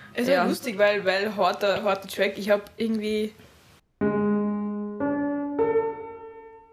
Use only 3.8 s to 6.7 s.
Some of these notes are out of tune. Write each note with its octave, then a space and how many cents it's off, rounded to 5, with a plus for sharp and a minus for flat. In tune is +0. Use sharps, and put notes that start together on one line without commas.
G#3 -5
D4 -40
A4 +30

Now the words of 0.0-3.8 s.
Es ist ja. lustig, weil, weil harter, harter Track, ich habe irgendwie